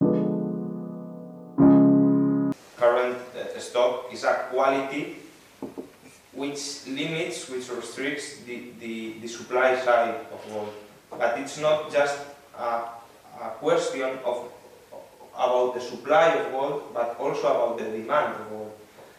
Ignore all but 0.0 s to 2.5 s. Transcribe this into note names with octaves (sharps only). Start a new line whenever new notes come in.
D3 F3 G#3 B3 D4
C#3 F3 G#3